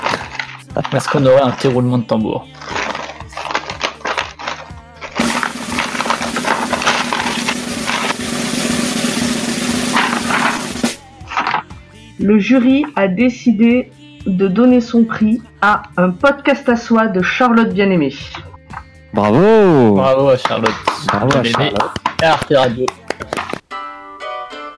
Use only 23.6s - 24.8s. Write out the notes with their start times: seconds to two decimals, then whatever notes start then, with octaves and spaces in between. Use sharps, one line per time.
23.71 D4 G4 B5 E6
24.20 F#4 B4 D5 D#5
24.50 D4 A4 C5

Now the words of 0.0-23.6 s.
Est-ce qu'on aurait un petit roulement de tambour? Le jury a décidé de donner son prix à un podcast à soi de Charlotte Bien-Aimée. Bravo Bravo à Charlotte. Bravo à Charlotte. Et Arte Radio.